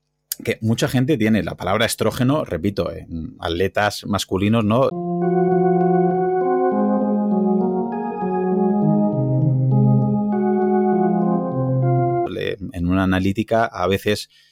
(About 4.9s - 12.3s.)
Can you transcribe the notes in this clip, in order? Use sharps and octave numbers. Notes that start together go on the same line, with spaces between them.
F3
F#4
F3
F#4
F#4
C4
G#3
G#3
F#3
A#3
G#4
F#3
G#3
D#3
C3
C3
G#3
G#3
F#4
G#3
F3
C4
C3
F4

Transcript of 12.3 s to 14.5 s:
En una analítica a veces